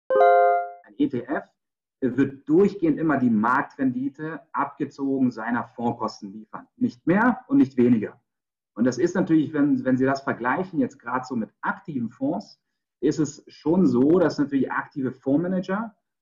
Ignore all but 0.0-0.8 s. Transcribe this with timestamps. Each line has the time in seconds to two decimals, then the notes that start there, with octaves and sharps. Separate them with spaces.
0.10 C5
0.15 G#4
0.20 F5